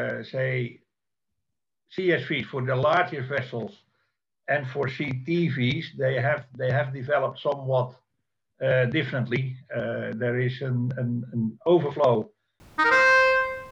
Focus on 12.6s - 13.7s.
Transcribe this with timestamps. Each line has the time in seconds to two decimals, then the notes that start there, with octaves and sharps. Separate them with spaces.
12.78 D#4
12.85 A#4
12.91 C5